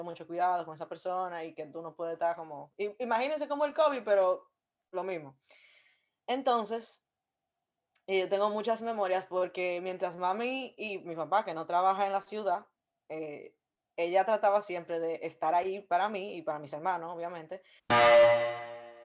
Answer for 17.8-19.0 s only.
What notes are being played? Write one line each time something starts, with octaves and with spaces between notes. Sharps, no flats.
A#2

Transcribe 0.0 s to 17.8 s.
mucho cuidado con esa persona y que tú no puedes estar como, imagínense como el COVID, pero lo mismo. Entonces, eh, tengo muchas memorias porque mientras mami y mi papá, que no trabaja en la ciudad, eh, ella trataba siempre de estar ahí para mí y para mis hermanos, obviamente,